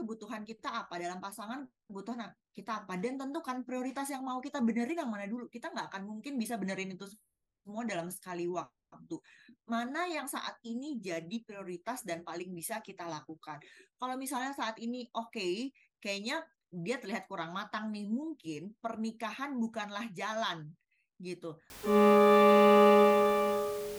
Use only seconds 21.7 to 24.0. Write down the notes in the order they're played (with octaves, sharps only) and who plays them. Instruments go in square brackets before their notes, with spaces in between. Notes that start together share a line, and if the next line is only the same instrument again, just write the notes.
[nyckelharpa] G#3 D5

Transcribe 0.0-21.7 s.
kebutuhan kita apa dalam pasangan kebutuhan kita apa dan tentukan prioritas yang mau kita benerin yang mana dulu. Kita nggak akan mungkin bisa benerin itu semua dalam sekali waktu. Mana yang saat ini jadi prioritas dan paling bisa kita lakukan? Kalau misalnya saat ini oke okay, kayaknya dia terlihat kurang matang nih mungkin pernikahan bukanlah jalan gitu.